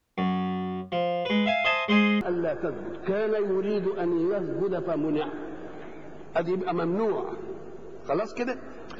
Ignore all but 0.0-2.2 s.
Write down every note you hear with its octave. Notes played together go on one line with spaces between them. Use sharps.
F#2
F3
G#3 B4
E5 F5 G#5
C5 D#5 E5 G#5 A5
G#3 C5 D#5 G#5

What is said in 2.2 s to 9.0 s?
ألا تسجد. كان يريد أن يسجد فمنع. أدي يبقى ممنوع. خلاص كده؟